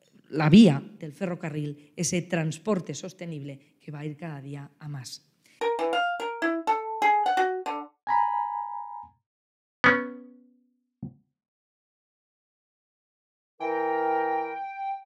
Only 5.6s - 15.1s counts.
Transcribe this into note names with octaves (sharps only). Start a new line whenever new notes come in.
A#4
E3
F5
A#4
E4
A4
G#4
F#5
F#4
D3
G#5 A#5 B5
B3 C#4
E3 A#4 G5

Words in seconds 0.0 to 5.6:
la vía del ferrocarril, ese transporte sostenible que va a ir cada día a más.